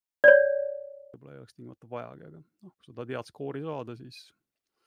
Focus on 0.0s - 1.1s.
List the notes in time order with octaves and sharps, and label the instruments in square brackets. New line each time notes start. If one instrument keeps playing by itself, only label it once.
[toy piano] C#5 D5